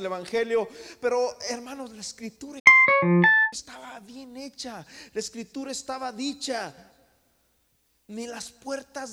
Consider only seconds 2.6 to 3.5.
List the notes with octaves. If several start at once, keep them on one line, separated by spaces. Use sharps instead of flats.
C6
C#5
F3
A5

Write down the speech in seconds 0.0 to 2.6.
Evangelio. Pero, hermanos, la escritura